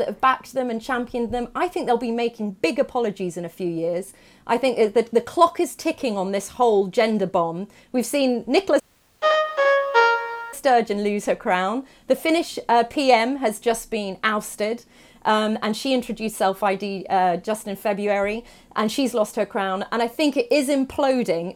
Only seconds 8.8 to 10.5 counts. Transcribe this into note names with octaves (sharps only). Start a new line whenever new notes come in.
D#5
C#5
A#4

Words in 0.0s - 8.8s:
that have backed them and championed them, I think they'll be making big apologies in a few years. I think that the clock is ticking on this whole gender bomb. We've seen Nicola